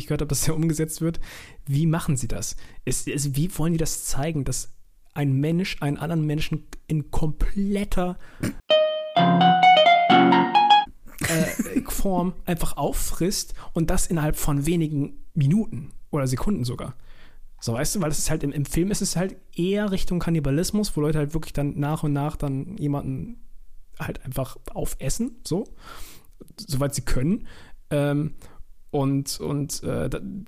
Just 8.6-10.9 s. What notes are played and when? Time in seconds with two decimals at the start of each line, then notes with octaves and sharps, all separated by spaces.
8.70 D#5
9.17 F2 C#3 F3 F5
9.41 F#5
9.63 F#5
9.77 D#5
9.86 F5
10.10 C#3 F#3 A#3 C#4 F4 F#5
10.32 A#5
10.55 G#5
10.70 G#5